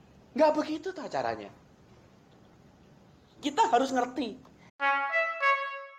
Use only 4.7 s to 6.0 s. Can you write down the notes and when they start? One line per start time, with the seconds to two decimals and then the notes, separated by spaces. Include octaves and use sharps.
4.81 C#4
5.11 E5
5.42 C#5